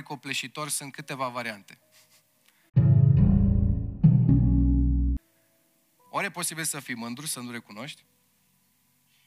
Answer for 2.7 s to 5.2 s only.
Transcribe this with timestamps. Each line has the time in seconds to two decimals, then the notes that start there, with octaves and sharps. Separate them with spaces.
2.76 F#2 A2 C#3 E3
3.17 E1 A1 G3
4.03 B2 D3 D#3 F3
4.29 B1 B2 A#3 C#4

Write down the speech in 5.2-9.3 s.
Ori e posibil să fii mândru, să nu recunoști,